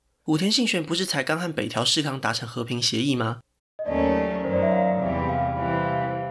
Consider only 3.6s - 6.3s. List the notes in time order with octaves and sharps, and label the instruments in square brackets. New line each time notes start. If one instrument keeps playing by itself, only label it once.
[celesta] D#5
[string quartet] D#2 D#3 F#3 A3 C#4 [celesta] D5
[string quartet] F#2 D#3 F#3 [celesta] C5
[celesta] D5
E5
F5
[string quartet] E2 C3 E3 G3
[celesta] F5
[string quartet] C3 E3 G3 C4
[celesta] F5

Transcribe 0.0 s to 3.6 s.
武田信玄不是才刚和北条氏康达成和平协议吗？